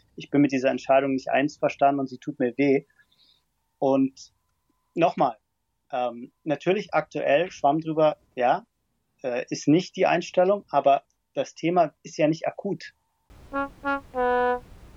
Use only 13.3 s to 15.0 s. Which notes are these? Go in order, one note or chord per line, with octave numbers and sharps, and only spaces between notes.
C#4
C#4
B3